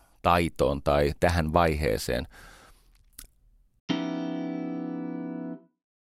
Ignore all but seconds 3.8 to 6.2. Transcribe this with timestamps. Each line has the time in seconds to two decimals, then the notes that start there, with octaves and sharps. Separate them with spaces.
3.90 F3 B3 C#4 D#4 E4 G4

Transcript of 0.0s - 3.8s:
taitoon tai tähän vaiheeseen.